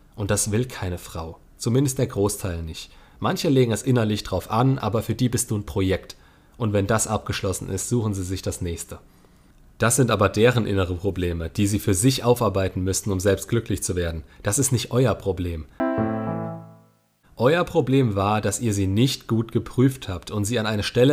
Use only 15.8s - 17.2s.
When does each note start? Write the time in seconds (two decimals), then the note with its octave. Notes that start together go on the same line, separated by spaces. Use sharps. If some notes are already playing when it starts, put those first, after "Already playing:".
Already playing: C4 E4
15.98 A2
16.27 E3